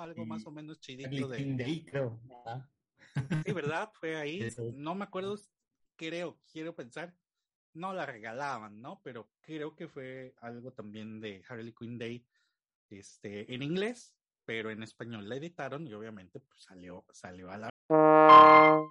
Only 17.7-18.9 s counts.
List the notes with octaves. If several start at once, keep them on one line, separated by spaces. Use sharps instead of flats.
D#3
C6